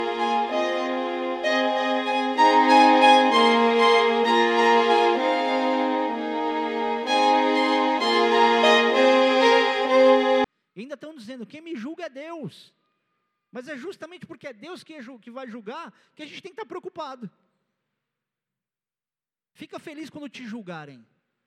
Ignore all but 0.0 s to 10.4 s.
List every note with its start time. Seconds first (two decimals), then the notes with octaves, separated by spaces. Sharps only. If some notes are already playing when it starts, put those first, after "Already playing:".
Already playing: A#3 F4 G#4
0.19 G#5
0.50 C4 F4 G#4 D#5
1.44 C4 G#4 D#5
1.76 D#5
2.07 G#5
2.38 C4 D#4 G#4 A#5
2.70 G#5
3.01 G#5
3.32 A#3 G#4 C6
3.79 C6
4.25 A#3 F4 G#4 A#5
4.57 A#5
4.88 G#5
5.19 C4 D#4 G#4 F5
6.14 A#3 D#4 G#4
7.07 C4 D#4 G#4 G#5
7.54 C6
8.01 A#3 F4 G#4 C6
8.32 A#5
8.63 D#5
8.94 C4 G#4 C5
9.41 A#4
9.89 C4 G#4 C5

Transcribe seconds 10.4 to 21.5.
E ainda estão dizendo: quem me julga é Deus. Mas é justamente porque é Deus que, é, vai julgar que a gente tem que estar tá preocupado. Fica feliz quando te julgarem,